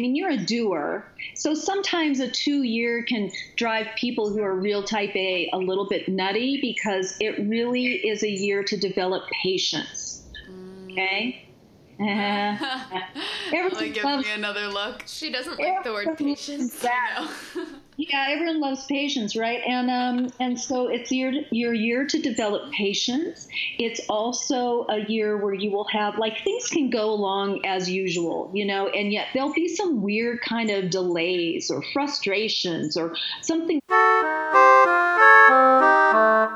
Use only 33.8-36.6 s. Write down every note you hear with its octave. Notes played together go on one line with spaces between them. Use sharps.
F#4 A4
D#4
G4 C5
F4
A4 C#5
C4
D#4 G4
A3